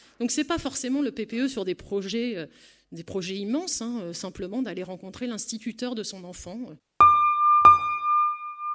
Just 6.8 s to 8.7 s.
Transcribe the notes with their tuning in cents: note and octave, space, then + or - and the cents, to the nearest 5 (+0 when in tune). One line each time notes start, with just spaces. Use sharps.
D6 +30
D6 +35